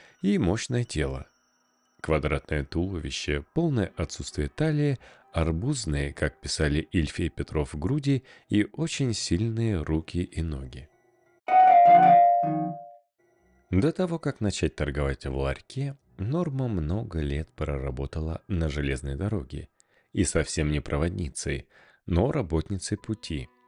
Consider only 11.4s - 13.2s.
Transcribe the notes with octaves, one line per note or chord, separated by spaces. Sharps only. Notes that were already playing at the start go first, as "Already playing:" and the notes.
D#5 F#5
F#5
D5 F5
D2 D3 F3 F5
F#5
D5 F5
F2 D#3